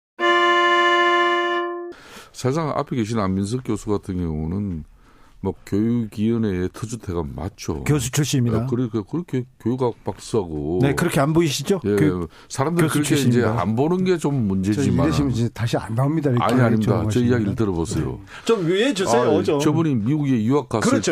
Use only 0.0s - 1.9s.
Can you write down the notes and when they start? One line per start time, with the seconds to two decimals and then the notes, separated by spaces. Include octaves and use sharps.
0.20 F4 D5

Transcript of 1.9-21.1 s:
사실상 앞에 계신 안민석 교수 같은 경우는 뭐 교육위원회의 터줏대가 맞죠. 교수 출신입니다. 네, 그러니까 그렇게 교육학 박사고. 네, 그렇게 안 보이시죠? 예, 교, 사람들 그렇게 출신입니다. 이제 안 보는 게 좀 문제지만. 이러시면 이제 다시 안 나옵니다. 아니 아닙니다. 저 이야기를 들어보세요. 네. 좀 위해 주세요. 아, 좀. 저분이 미국에 유학 갔을 그렇죠.